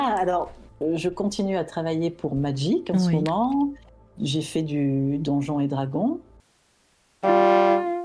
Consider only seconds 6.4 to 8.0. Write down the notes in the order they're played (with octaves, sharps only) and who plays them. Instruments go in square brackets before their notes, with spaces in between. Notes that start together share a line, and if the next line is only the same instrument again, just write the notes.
[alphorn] G3 [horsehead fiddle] F4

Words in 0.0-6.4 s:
Alors je continue à travailler pour Magic en ce moment. J'ai fait du Donjon et Dragon